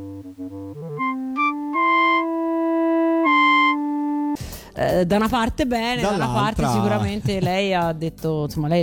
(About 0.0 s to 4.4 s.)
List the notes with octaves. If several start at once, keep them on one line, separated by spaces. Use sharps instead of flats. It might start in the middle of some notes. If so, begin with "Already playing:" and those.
Already playing: G2
F#2
F#2
G2
D3
E3
D3
C4 C6
D4 D6
E4 C6
D4 C6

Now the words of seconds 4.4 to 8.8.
eh, da una parte bene, da una Dall'altra- parte sicuramente lei ha detto, insomma, lei